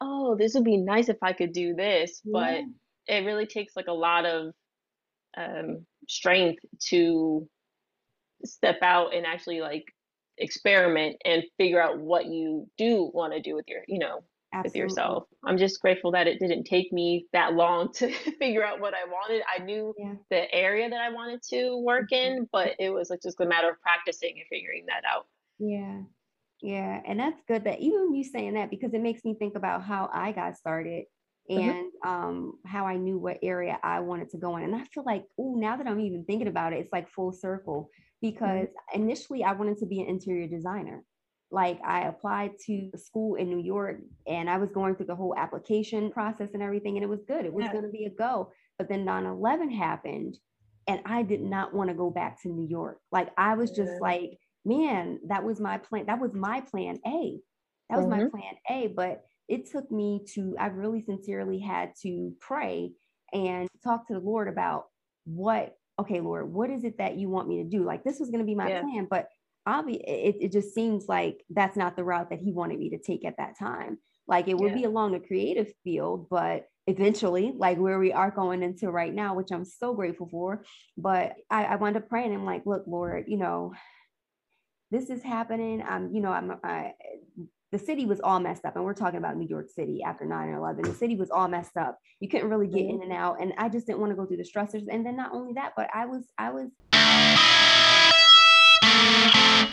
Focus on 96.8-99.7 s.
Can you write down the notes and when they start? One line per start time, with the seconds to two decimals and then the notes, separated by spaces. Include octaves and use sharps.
96.94 D2
97.36 E4 D#5
98.11 E5
98.83 A3 A#3
99.35 A3 C4